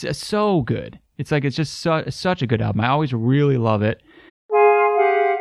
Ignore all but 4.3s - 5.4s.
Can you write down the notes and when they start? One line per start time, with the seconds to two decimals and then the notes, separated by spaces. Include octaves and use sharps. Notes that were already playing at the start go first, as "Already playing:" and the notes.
4.52 G#4 F5 G#5 C6
4.96 G4 F5 F#5